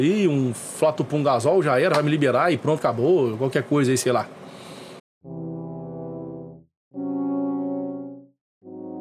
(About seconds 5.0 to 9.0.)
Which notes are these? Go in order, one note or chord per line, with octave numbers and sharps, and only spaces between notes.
E2 C3 E3
C3 F#3 C#4
G#2 F#3 C4 D#4 F#4